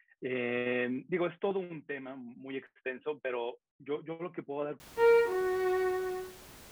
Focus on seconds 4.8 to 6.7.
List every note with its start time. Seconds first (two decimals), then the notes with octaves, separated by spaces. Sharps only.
4.98 A#4
5.29 F#4